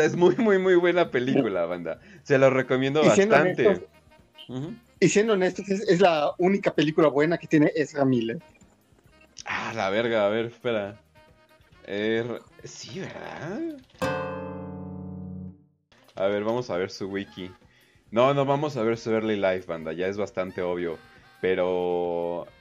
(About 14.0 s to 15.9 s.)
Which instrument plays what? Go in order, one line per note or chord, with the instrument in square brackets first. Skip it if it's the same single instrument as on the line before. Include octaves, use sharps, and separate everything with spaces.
[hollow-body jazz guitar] F#2 D3 [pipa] C5